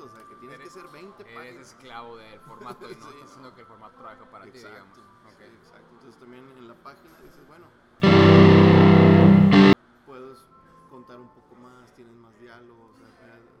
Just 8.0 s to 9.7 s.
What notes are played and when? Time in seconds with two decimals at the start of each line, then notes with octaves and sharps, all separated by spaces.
8.03 G2 E3 G3
9.53 D3 G3 D4 G4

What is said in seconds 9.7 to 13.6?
puedes contar un poco más, tienes más diálogos, o sea,